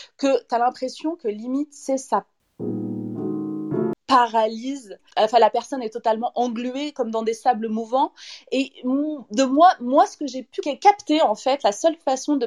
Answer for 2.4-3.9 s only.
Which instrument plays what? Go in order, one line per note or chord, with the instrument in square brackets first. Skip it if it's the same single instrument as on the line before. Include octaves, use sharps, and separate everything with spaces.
[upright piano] A#2 G3 B3 D#4 G#4
D#3 G#3 C#4 F#4 A4
C#3 F3 A3